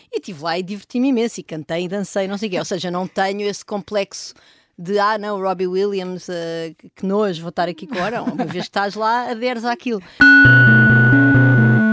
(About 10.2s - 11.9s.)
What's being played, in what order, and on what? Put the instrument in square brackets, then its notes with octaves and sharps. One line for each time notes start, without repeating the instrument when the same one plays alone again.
[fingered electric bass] C#4 [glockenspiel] F#6
[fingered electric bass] B2
A3
B2
C#4
B2
A3